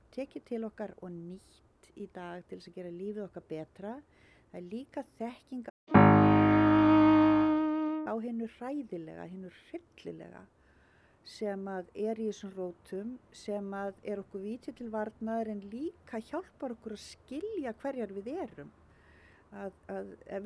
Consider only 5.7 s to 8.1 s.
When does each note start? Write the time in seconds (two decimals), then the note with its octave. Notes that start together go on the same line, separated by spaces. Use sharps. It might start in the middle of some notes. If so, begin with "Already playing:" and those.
5.94 G#1 D#4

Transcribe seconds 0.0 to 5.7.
tekið til okkar og nýtt í dag til þess að gera lífið okkar betra. Það er líka þekking